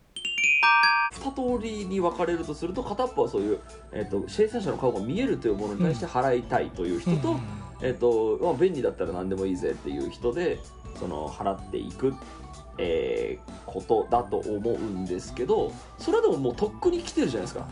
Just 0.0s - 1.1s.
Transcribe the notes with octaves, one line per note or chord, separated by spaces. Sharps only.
G7
F7
D7
D#7
A#5 D6 G6
G#6